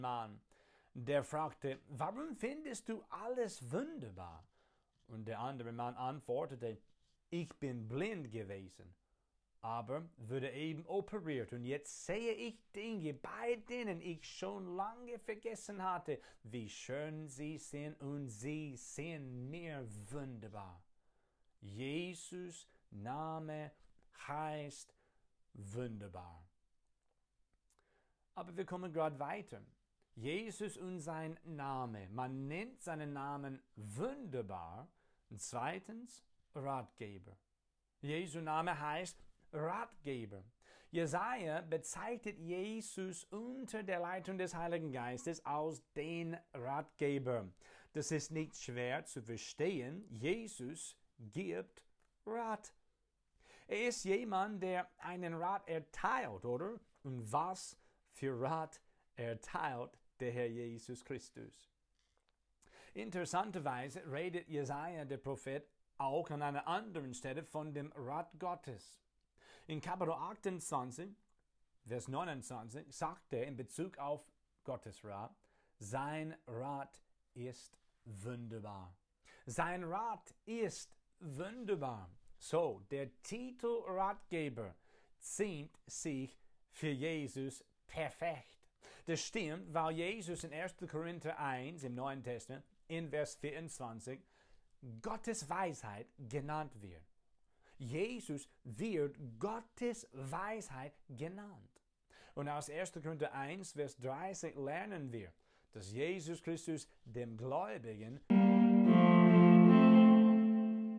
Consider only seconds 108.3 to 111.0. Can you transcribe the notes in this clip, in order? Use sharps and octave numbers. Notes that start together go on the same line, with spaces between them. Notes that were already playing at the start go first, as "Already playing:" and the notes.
Already playing: G3 A#3
F3 A3
F3 A3
A3 C4